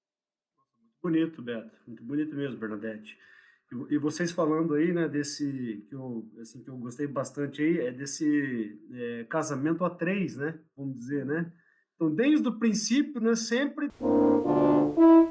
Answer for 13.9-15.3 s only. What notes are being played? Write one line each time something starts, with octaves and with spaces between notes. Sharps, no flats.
A2 A#3 C4 D4
D2 G#2 B2 D3 D4 F4
D#4 E4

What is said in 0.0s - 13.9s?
Muito bonito, Beto. Muito bonito mesmo, Bernadette. E vocês falando aí, né, desse que eu, assim, que eu gostei bastante aí, é desse é, casamento a três, né, vamos dizer, né? Então, desde o princípio, né, sempre